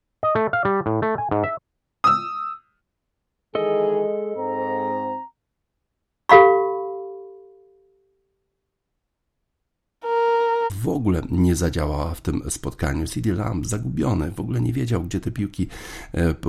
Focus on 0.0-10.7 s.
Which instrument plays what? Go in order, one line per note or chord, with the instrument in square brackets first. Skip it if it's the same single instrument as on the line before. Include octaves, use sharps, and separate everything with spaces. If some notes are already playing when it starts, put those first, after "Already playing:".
[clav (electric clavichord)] D#5
A3
F5
G3
A2
A3
G#5
G#2
E5
[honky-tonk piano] D#6 E6
[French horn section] D#3 E3 G#4 [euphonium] G#3 [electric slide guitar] A4 D#5
[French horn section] G#2 [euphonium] C4 [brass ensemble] A#5
[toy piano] G4 A4 F5 B5 C#6
[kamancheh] A#4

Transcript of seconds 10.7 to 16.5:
w ogóle nie zadziałała w tym spotkaniu spotkaniu. CD Lamb zagubiony, w ogóle nie wiedział, gdzie te piłki e,